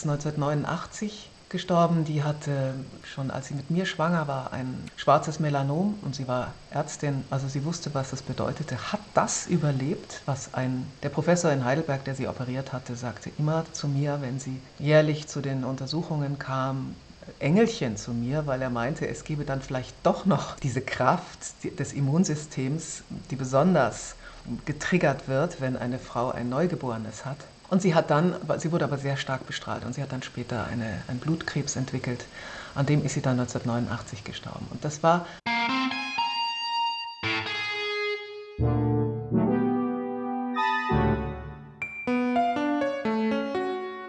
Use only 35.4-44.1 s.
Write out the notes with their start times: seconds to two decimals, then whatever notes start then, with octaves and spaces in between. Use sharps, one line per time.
35.47 A#3
35.69 C4
35.92 G#5
36.18 A#5
37.24 A2
37.46 G#4
38.58 D2 A#2 D3
39.30 A#2 D#3 F#3 A3
39.46 B3 G4
40.54 A5 B5 D#6 A6 A#6
40.89 C#2 A2 D3 A3 F#4 G4
41.82 D7
42.07 B3
42.36 F5
42.56 D4
42.81 C#5
43.05 A3
43.31 C#4
43.55 F#4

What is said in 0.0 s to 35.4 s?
1989 gestorben. Die hatte schon, als sie mit mir schwanger war, ein schwarzes Melanom und sie war Ärztin, also sie wusste, was das bedeutete. Hat das überlebt, was ein, der Professor in Heidelberg, der sie operiert hatte, sagte immer zu mir, wenn sie jährlich zu den Untersuchungen kam, Engelchen zu mir, weil er meinte, es gebe dann vielleicht doch noch diese Kraft des Immunsystems, die besonders getriggert wird, wenn eine Frau ein Neugeborenes hat. Und sie hat dann, sie wurde aber sehr stark bestrahlt und sie hat dann später eine, einen Blutkrebs entwickelt. An dem ist sie dann 1989 gestorben. Und das war